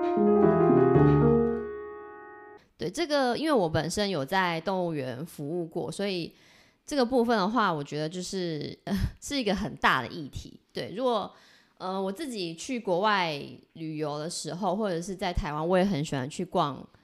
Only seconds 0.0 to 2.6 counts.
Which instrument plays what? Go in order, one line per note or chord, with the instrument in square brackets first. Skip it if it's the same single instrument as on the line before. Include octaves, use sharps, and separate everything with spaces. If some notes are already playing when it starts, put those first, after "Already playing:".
Already playing: [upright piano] D#4 F4
[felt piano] G#3
[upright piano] G#4
G4
[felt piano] E3 [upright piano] E4 F#4
[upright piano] G#4
F4 G4
[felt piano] C3
[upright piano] F#4 G#4
[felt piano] D2 [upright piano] F#4 G#4
[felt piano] A#3